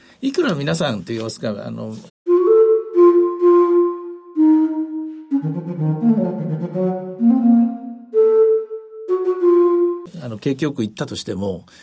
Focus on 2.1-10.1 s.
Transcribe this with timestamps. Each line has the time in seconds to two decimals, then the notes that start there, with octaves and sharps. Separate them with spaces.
2.27 F4
2.37 F#4
2.47 A4
2.94 F4
3.40 F4
4.36 D#4
5.31 C#4
5.42 D#3
5.54 F3
5.66 F3
5.77 D#3
6.01 A#3
6.09 A3
6.17 F#3
6.25 F3
6.37 D#3
6.48 D#3
6.60 F3
6.73 F#3
7.19 A#3
7.30 C4
7.41 A#3
8.14 A4
9.08 F#4
9.24 F#4
9.41 F4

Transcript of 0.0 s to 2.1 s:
いくら皆さんといいますか、あの、